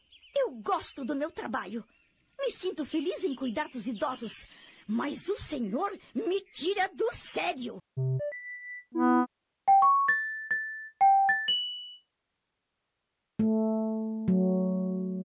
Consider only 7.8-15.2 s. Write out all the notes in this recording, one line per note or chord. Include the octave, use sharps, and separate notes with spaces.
C3
D5
B6
B3 E4
G5
C#6
A6
A6
G5
A6
F#7
A3
F#3